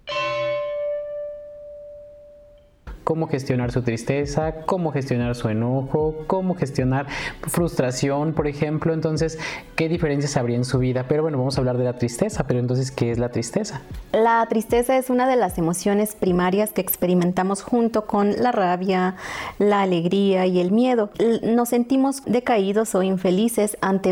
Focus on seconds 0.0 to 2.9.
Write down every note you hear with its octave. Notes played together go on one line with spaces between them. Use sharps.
D5 C6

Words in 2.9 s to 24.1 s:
cómo gestionar su tristeza, cómo gestionar su enojo, cómo gestionar frustración, por ejemplo? Entonces, ¿qué diferencias habría en su vida? Pero bueno, vamos a hablar de la tristeza, pero entonces, ¿qué es la tristeza? La la tristeza es una de las emociones primarias que experimentamos junto con la rabia, la alegría y el miedo. Nos sentimos decaídos o infelices ante